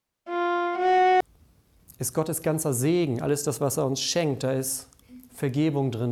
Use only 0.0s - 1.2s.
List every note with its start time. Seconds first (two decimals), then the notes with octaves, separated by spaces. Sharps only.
0.29 F4
0.78 F#4